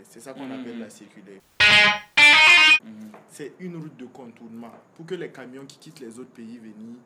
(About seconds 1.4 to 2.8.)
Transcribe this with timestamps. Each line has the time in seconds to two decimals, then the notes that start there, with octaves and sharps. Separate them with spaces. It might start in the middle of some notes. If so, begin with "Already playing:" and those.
1.61 G#3
1.72 G#3
2.19 D4
2.33 D#4
2.47 F4
2.57 D#4